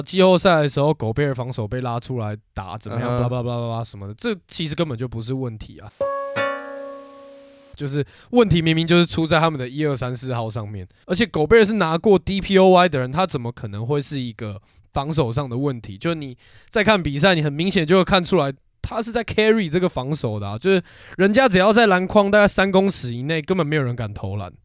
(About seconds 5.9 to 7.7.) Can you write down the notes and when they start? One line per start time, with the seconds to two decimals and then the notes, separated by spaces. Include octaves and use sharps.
6.01 C#5
6.36 B3 C#4 D5